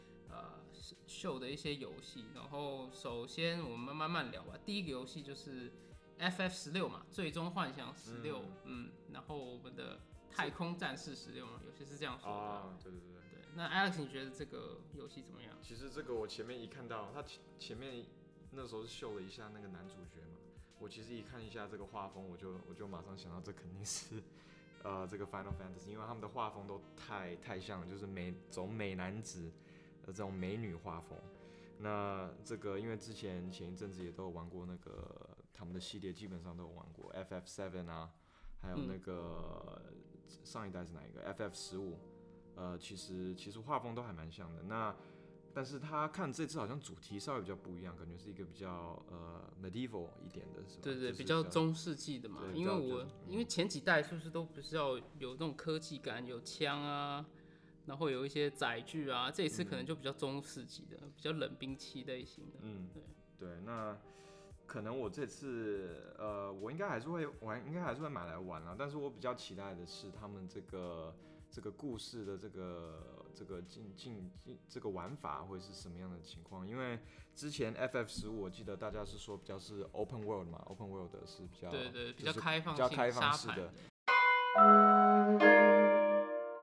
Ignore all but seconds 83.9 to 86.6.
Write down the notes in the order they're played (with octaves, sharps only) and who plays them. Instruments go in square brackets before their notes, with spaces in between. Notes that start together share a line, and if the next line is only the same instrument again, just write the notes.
[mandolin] B4 C6
[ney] G#3 [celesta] E5 E6 [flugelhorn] F#5
[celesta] D#4 G#6 [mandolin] F4 A#4 [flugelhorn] D5